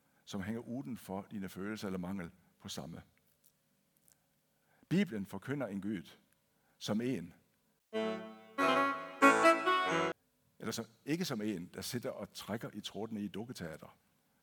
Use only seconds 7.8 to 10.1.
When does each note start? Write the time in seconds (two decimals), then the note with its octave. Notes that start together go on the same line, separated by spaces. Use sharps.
7.94 A2 F#3 A3
8.58 F#2 C#4
8.62 E3 C4
8.74 C#4
9.22 A2 E3 C#4
9.44 E4
9.66 F#4
9.86 F#2 E3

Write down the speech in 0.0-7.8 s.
som hænger uden for dine følelser eller mangel på samme. Bibelen forkynder en Gud som en,